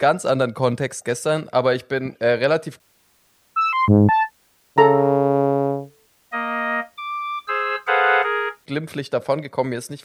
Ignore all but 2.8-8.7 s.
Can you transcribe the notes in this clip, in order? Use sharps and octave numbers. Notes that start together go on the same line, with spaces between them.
E6
C6
G#2
A5
C#3 A4 A#5
A#3 D#5
D6
G#4 C5 E6
G#4 A4 B4 C5 F5 F#5
G#4 A#4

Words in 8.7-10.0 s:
glimpflich davon gekommen, mir ist nicht